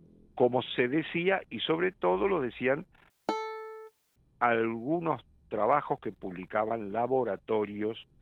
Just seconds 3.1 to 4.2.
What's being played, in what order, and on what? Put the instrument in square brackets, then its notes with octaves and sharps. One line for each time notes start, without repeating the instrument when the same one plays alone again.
[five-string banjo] A4